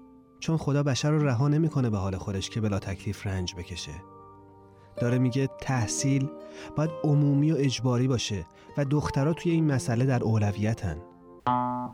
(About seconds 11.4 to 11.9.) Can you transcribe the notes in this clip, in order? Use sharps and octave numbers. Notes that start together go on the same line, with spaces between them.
B2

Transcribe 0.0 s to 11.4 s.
چون خدا بشر رو رها نمی‌کنه به حال خودش که بلا تکلیف رنج بکشه. داره میگه تحصیل باید عمومی و اجباری باشه و دخترها توی این مسئله در اولویتن.